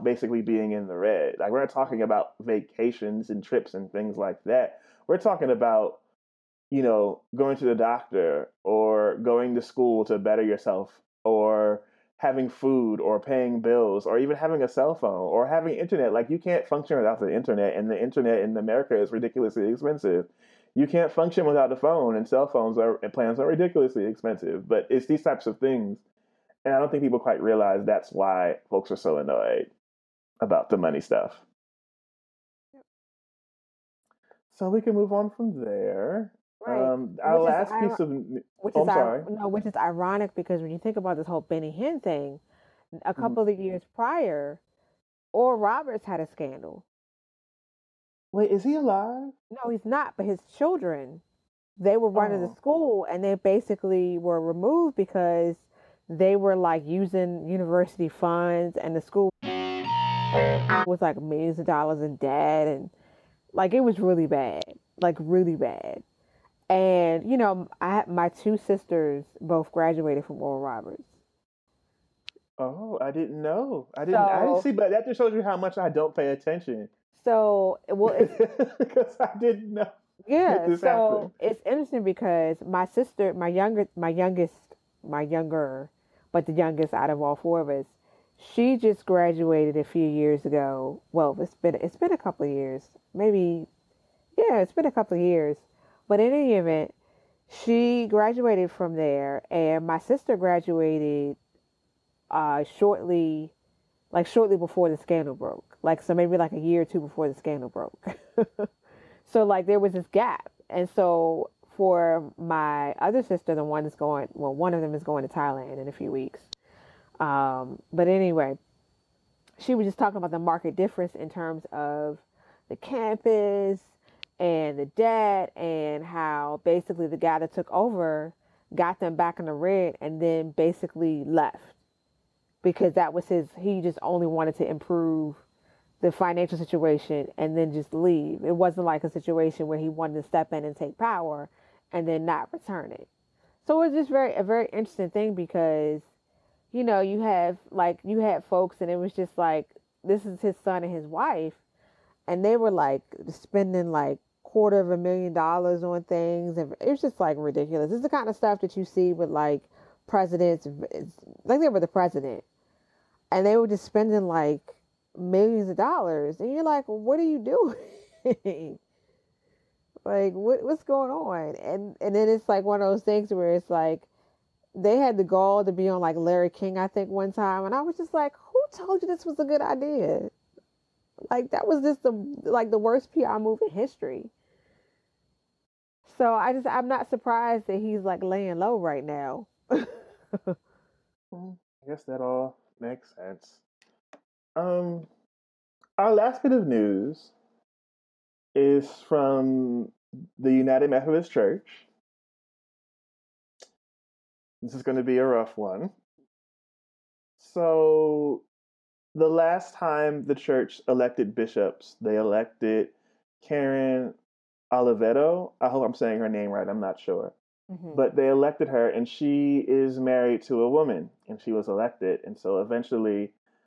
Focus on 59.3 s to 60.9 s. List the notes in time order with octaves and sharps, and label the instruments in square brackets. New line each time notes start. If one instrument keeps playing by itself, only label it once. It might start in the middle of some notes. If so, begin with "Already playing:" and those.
[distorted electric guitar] C#4 F#4
B1 A#5
[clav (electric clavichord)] C#2 C5
[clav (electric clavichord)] E3 F#3 G#3 [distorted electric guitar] B3 F#5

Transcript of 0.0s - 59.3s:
basically being in the red. Like we're not talking about vacations and trips and things like that. We're talking about you know going to the doctor or going to school to better yourself or having food or paying bills or even having a cell phone or having internet. Like you can't function without the internet, and the internet in America is ridiculously expensive. You can't function without the phone, and cell phones are and plans are ridiculously expensive. But it's these types of things and I don't think people quite realize that's why folks are so annoyed about the money stuff. So we can move on from there. Right. Um, our which last piece of which oh, is sorry. no, which is ironic because when you think about this whole Benny Hinn thing, a mm-hmm. couple mm-hmm. of years prior, Oral Roberts had a scandal. Wait, is he alive? No, he's not. But his children, they were running oh. the school, and they basically were removed because they were like using university funds and the school